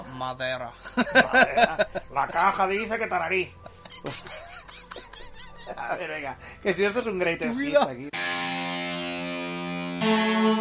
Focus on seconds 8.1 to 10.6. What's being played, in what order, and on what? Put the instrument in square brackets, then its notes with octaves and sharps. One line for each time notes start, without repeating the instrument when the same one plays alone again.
[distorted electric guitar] F2
[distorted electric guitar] F#3 [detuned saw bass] A3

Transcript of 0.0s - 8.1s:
Madera. La caja dice que tararí. A ver, venga, que si esto es un great aquí.